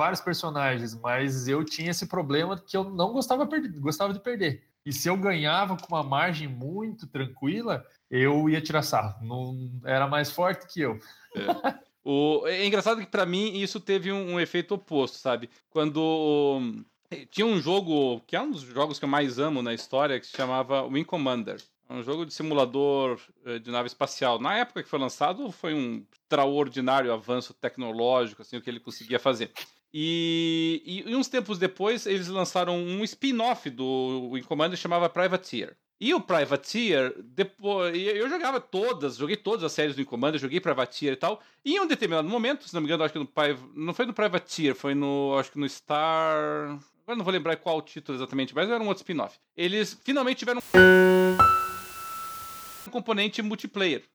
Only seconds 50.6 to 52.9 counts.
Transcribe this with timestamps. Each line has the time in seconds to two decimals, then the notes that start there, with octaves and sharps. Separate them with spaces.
50.74 F#3 F#6
51.39 E6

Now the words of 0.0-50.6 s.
vários personagens, mas eu tinha esse problema que eu não gostava, gostava de perder. E se eu ganhava com uma margem muito tranquila, eu ia tirar sarro. Não era mais forte que eu. É. O, é engraçado que para mim isso teve um, um, efeito oposto, sabe? Quando tinha um jogo que é um dos jogos que eu mais amo na história que se chamava Wing Commander. É um jogo de simulador eh, de nave espacial. Na época que foi lançado, foi um extraordinário avanço tecnológico, assim, o que ele conseguia fazer. E, e, uns tempos depois eles lançaram um spin-off do Wing Commander que chamava Privateer. E o Privateer, depois, eu jogava todas, joguei todas as séries do Commander, joguei Privateer e tal. E em um determinado momento, se não me engano, acho que no não foi no Privateer, foi no, acho que no Star, agora não vou lembrar qual título exatamente, mas era um outro spin-off. Eles finalmente tiveram